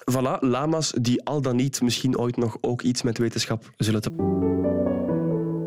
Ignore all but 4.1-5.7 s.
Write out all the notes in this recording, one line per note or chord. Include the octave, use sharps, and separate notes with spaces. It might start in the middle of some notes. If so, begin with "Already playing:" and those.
Already playing: E3
F#2 G4
A4
B3 D5
C#5
E3 B4
A4